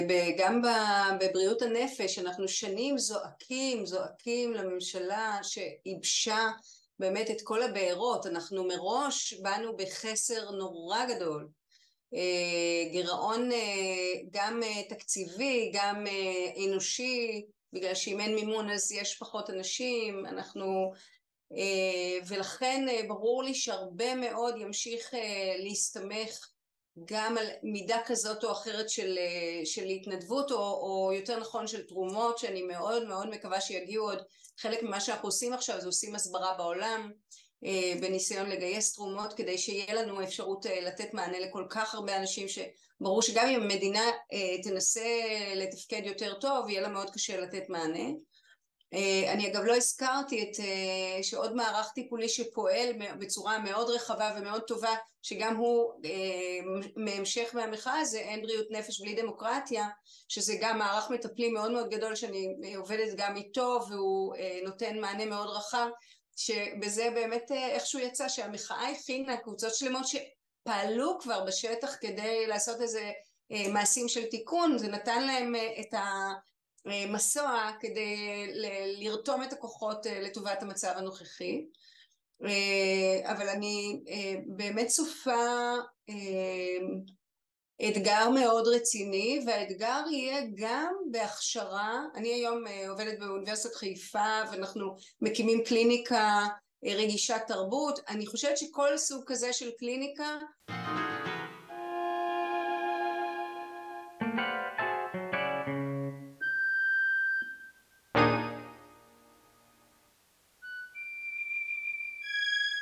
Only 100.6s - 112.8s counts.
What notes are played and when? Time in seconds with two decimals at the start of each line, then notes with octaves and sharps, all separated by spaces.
100.68 A#2 F3 C4 C5 F#5
100.84 F#3 A3 D#4 F4 D#5
100.95 A3 C#4 D4 E4 F#4 G#4
101.10 C#3 B3 C#4
101.24 C3 E3 F#3 F#4 A#4 B4
101.75 F4 G#5
104.21 A3 A#3
104.37 G4 B4 C5 D5 F5 F#5
104.78 F#4 G#4 A#4 C5 E5 A5
105.14 F#3
105.33 C#3 C#4 E4 D5 F#5
105.67 C#3
106.42 G6
108.15 D#2 A#2 D4 D#4 G#4 D#7
110.62 F#6
110.95 D7
112.20 G#6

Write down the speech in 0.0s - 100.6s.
גם בבריאות הנפש, אנחנו שנים זועקים, זועקים לממשלה שייבשה באמת את כל הבארות, אנחנו מראש באנו בחסר נורא גדול, אה, גירעון אה, גם אה, תקציבי, גם אנושי, בגלל שאם אין מימון אז יש פחות אנשים, אנחנו... ולכן ברור לי שהרבה מאוד ימשיך להסתמך גם על מידה כזאת או אחרת של, אה, של התנדבות או, או יותר נכון של תרומות שאני מאוד מאוד מקווה שיגיעו עוד. חלק ממה שאנחנו עושים עכשיו זה עושים הסברה בעולם אה, בניסיון לגייס תרומות כדי שיהיה לנו אפשרות אה, לתת מענה לכל כך הרבה אנשים שברור שגם אם המדינה תנסה לתפקד יותר טוב יהיה לה מאוד קשה לתת מענה אני אגב לא הזכרתי את אה, שעוד מערך טיפולי שפועל בצורה מאוד רחבה ומאוד טובה שגם הוא אה, מהמשך מהמחאה הזה אין בריאות נפש בלי דמוקרטיה שזה גם מערך מטפלים מאוד מאוד גדול שאני עובדת גם איתו והוא נותן מענה מאוד רחב שבזה באמת איכשהו יצא שהמחאה הכינה קבוצות שלמות שפעלו כבר בשטח כדי לעשות איזה מעשים של תיקון זה נתן להם את ה... מסוע כדי לרתום את הכוחות אה, לטובת המצב הנוכחי. אה, אבל אני אה, באמת צופה אתגר מאוד רציני, והאתגר יהיה גם בהכשרה, אני היום עובדת באוניברסיטת חיפה ואנחנו מקימים קליניקה רגישת תרבות, אני חושבת שכל סוג כזה של קליניקה